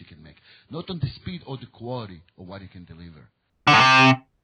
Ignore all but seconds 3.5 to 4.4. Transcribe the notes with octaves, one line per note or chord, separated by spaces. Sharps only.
D3
A2
C3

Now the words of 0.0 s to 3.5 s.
you can make, not on the speed or the quality of what you can deliver.